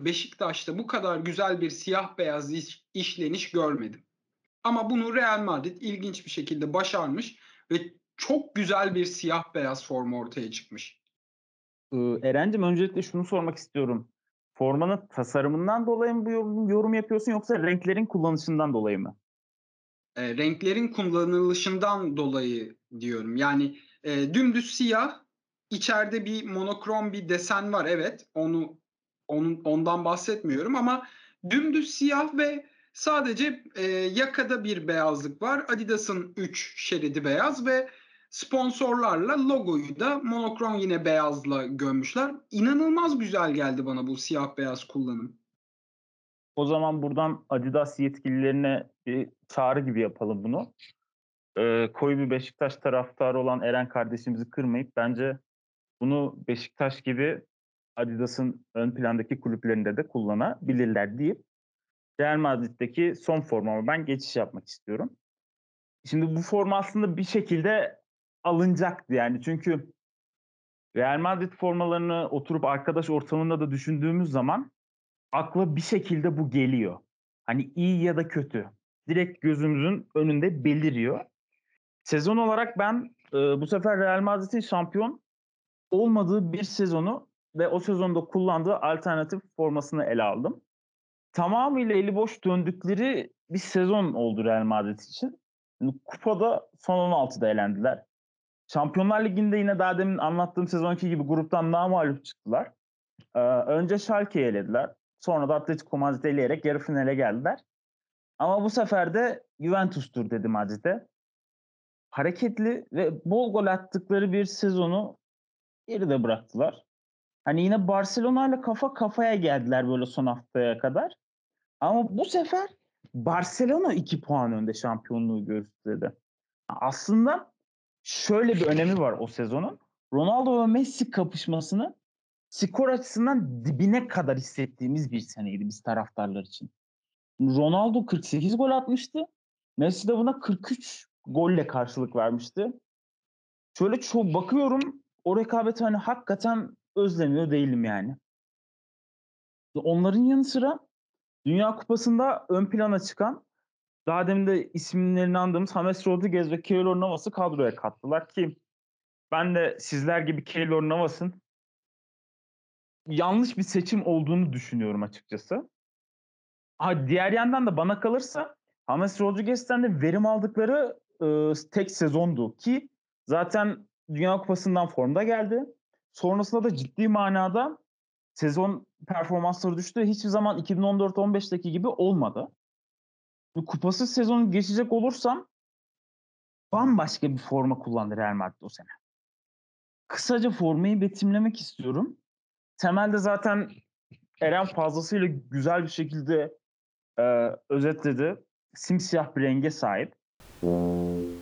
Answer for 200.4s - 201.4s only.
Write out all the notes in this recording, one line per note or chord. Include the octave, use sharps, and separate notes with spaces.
F2